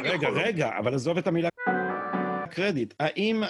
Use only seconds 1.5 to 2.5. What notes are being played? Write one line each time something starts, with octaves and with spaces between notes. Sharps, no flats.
B4
F#2 D3 F#3 B3
C5
G#1 D5
F#2 D3 F#3 B3